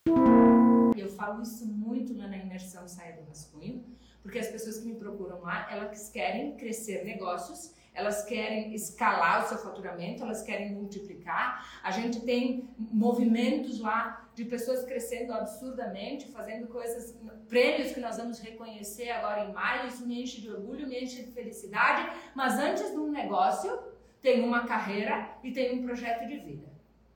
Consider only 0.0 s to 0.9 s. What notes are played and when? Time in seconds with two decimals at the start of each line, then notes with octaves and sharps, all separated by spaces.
0.06 E4
0.16 C4
0.26 A#3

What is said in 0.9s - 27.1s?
E eu falo isso muito lá na imersão Saia do Rascunho, porque as pessoas que me procuram lá, elas querem crescer negócios, elas querem escalar o seu faturamento, elas querem multiplicar. A gente tem movimentos lá de pessoas crescendo absurdamente, fazendo coisas, prêmios que nós vamos reconhecer agora em maio. Isso me enche de orgulho, me enche de felicidade. Mas antes de um negócio, tem uma carreira e tem um projeto de vida.